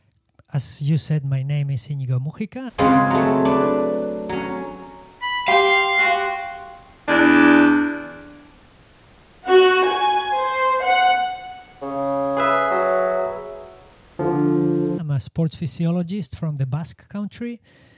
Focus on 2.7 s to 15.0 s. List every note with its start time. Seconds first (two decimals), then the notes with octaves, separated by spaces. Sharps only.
2.78 C#3 G#3 C4 F4 G#4 B4
3.10 F#3 A3
3.45 D4 B4
4.29 F#3 C#4
5.22 B5
5.48 G4 F5 G5 C6
5.99 F#4 G4 C6
7.08 E2 D4
9.45 F#4
9.85 G#5
10.35 C5
10.84 F#5
11.82 C#3
12.37 G#4 B4 E5
12.71 F#3
14.19 D3 F3